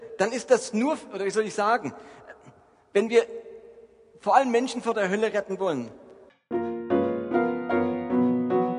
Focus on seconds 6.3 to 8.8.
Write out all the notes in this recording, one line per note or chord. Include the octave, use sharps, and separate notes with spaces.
A#3 F4 A#4
A#2 G#3 C#4 F4 B4
F3 B3 F4 A#4 F5
B3 F4 A#4 C#5 F5
B2 F#3 B3
F#3 B3 F#4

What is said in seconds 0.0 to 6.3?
dann ist das nur, oder wie soll ich sagen, wenn wir vor allem Menschen vor der Hölle retten wollen,